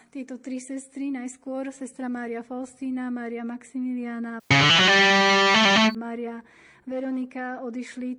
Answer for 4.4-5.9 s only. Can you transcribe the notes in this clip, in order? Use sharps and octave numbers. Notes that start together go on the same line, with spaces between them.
C#3
D3
E3
F#3
G3
A3
G3
A3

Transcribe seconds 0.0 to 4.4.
tieto tri sestry, najskôr sestra Mária Faustína, Mária Maximiliana